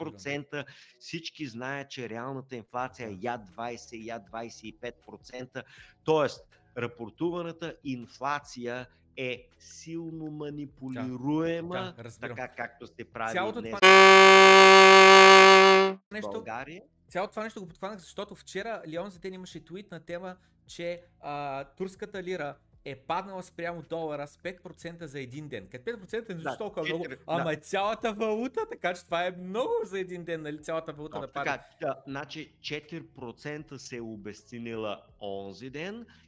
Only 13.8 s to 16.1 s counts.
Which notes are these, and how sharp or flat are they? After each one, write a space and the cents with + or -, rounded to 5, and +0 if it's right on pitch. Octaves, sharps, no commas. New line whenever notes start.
G3 -35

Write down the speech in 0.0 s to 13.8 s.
Разбирам. Всички знаят, че реалната инфлация е я 20, я 25%. Тоест, рапортуваната инфлация е силно манипулируема, да, да, така както сте прави Цялото днес това